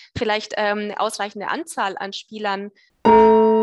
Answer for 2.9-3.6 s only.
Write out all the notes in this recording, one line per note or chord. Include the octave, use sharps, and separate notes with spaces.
A3 A#5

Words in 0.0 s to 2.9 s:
vielleicht ähm, eine ausreichende Anzahl an Spielern